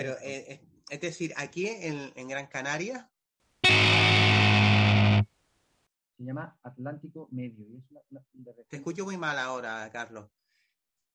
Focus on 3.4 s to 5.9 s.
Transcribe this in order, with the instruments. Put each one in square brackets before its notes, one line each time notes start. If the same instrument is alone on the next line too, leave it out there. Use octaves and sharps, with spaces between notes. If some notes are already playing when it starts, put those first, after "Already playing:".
[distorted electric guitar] G#2 F#4